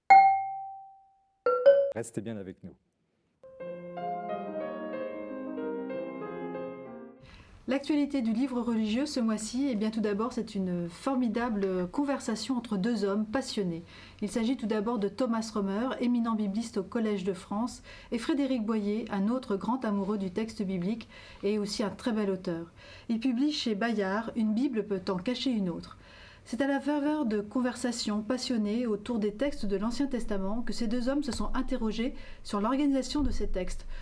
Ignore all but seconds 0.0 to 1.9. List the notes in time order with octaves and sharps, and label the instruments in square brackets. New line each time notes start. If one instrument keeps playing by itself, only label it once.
[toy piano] G5
B4
C#5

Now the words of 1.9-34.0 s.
Restez bien avec nous. L'actualité du livre religieux ce mois-ci, eh bien tout d'abord, c'est une formidable conversation entre deux hommes passionnés. Il s'agit tout d'abord de Thomas Romer, éminent bibliste au Collège de France, et Frédéric Boyer, un autre grand amoureux du texte biblique et aussi un très bel auteur. Il publie chez Bayard Une Bible peut en cacher une autre. C'est à la faveur de conversations passionnées autour des textes de l'Ancien Testament que ces deux hommes se sont interrogés sur l'organisation de ces textes.